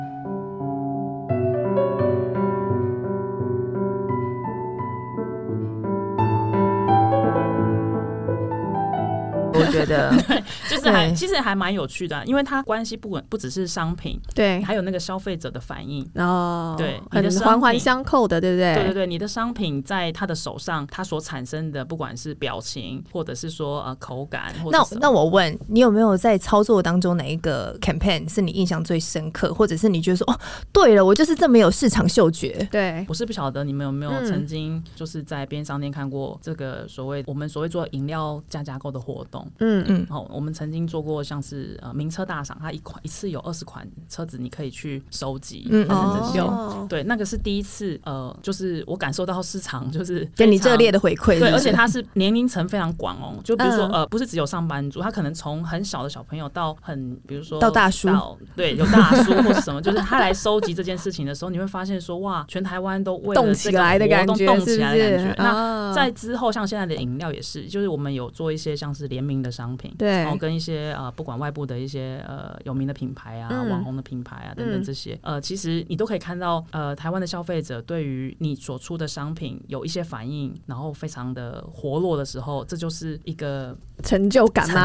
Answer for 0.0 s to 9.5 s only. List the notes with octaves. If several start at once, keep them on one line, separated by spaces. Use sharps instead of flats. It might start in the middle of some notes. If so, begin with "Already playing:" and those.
Already playing: C#3 F#5
G3
C#3
G3
B2 E5
D5
G3
C#5
B2 D5
G3
B2
G3
B2
G3
B2 B5
F#3 A3 A5
B2 B5
F#3 A3
A2
G3
A2 A5
G3
A2 G5
C#5
E3 A3
B4
A2
E3 A3
A2 B4
A5
E3 G3
G5
F#5
A2 E5
E3 G3 D5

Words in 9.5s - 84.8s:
我觉得， 对，就是还其实还蛮有趣的，因为它关系不稳，不只是商品，对，还有那个消费者的反应哦，对，很环环相扣的，对不对？对对对，你的商品在他的手上，他所产生的不管是表情，或者是说呃口感，那那我问你有没有在操作当中哪一个 campaign 是你印象最深刻，或者是你觉得说哦，对了，我就是这么有市场嗅觉，对，我是不晓得你们有没有曾经就是在边商店看过这个所谓我们所谓做饮料加价购的活动，嗯。嗯，好，我们曾经做过像是呃名车大赏，它一款一次有二十款车子你可以去收集，嗯哦，对，那个是第一次，呃，就是我感受到市场就是给你热烈的回馈，对，而且它是年龄层非常广哦，就比如说呃，不是只有上班族，他可能从很小的小朋友到很比如说到大叔，对，有大叔或是什么，就是他来收集这件事情的时候，你会发现说哇，全台湾都为了动起来的感觉，动起来的感觉。那在之后，像现在的饮料也是，就是我们有做一些像是联名的商品，对，然后跟一些呃不管外部的一些呃有名的品牌啊、网红的品牌啊等等这些，呃，其实你都可以看到呃台湾的消费者对于你所出的商品有一些反应，然后非常的活络的时候，这就是一个成就感吗？